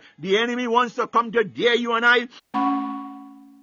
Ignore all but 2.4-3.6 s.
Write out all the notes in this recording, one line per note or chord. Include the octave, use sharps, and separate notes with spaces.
A3 C#4 F#5 B5 C#6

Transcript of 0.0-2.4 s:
The enemy wants to come to dare you and I.